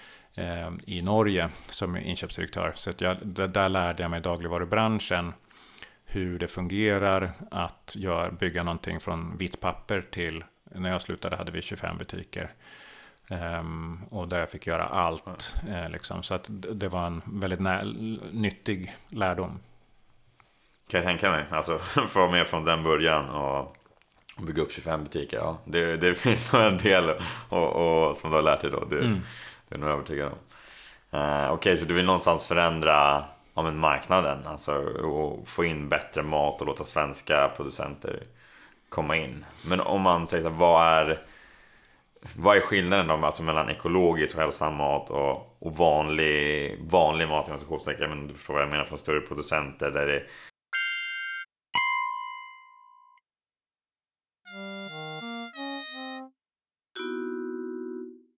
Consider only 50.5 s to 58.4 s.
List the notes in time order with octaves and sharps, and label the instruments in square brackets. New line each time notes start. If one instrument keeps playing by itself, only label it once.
[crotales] F6 G6 C7 C#7 F7 G7
[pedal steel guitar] B5 C6
[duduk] G3 [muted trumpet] F5
[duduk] D#3
A#3
[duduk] C#4 [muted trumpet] D#5
[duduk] C4
[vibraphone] B3 C4 D#4 E4 F#4 G4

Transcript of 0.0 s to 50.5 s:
eh, i Norge som inköpsdirektör. Så att jag, där lärde jag mig dagligvarubranschen hur det fungerar att gör, bygga någonting från vitt papper till, när jag slutade hade vi 25 butiker. Um, och där jag fick göra allt. Uh, liksom. Så att det var en väldigt nyttig lärdom. Kan jag tänka mig. Alltså få vara med från den början och bygga upp 25 butiker. Ja, det, det finns nog en del och, och, som du har lärt dig då. Det, mm. det är nog övertygad om. Uh, Okej, okay, så du vill någonstans förändra ja, men marknaden. Alltså och få in bättre mat och låta svenska producenter komma in. Men om man säger så här, vad är vad är skillnaden då alltså mellan ekologisk och hälsosam mat och, och vanlig, vanlig mat men Du förstår vad jag menar från större producenter där det